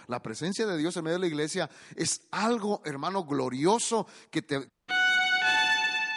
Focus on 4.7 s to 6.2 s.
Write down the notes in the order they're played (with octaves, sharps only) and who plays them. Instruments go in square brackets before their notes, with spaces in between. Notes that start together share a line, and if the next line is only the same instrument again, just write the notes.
[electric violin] F#5
A5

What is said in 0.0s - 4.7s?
La presencia de Dios en medio de la iglesia es algo, hermano, glorioso que te,